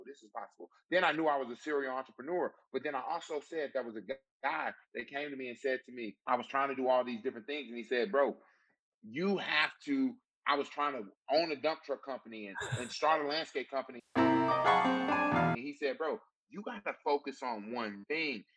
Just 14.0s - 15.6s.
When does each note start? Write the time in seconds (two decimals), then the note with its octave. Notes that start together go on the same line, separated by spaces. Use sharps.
14.16 C2 C4 E4 A#5 E6
14.48 D#5 A#5 D6
14.64 G#4 F5 F#5 A5 B5 C#6
14.85 C4
15.08 D4 G#5
15.32 E2 B2 F5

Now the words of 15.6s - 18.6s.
And he said, bro, you got to focus on one thing.